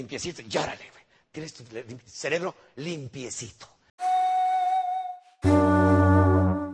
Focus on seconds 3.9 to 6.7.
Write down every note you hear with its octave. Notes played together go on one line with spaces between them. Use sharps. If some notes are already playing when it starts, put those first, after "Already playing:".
F#5
F#2 D4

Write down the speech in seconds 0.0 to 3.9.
limpiecito. Y órale, Tienes tu cerebro limpiecito.